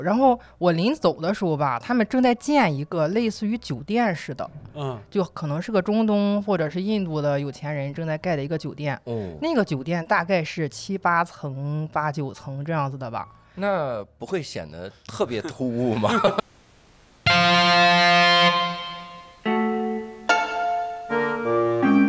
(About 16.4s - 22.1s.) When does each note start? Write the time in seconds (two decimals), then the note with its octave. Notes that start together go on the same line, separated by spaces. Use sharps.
17.27 C5 F5
19.46 A3 F#4
20.29 A4 F5 A5
21.10 D3 A#3 A#4
21.45 A#2 D6
21.83 G#3 C4 C#4 G5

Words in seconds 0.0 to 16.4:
然后我临走的时候吧，他们正在建一个类似于酒店似的，嗯就可能是个中东或者是印度的有钱人正在盖的一个酒店。哦，那个酒店大概是七八层、八九层这样子的吧。那不会显得特别突兀吗？